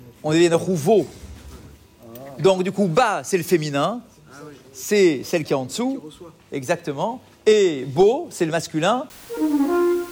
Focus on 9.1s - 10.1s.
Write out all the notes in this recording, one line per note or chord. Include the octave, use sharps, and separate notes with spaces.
A#4
D#4
D4
C#4
F4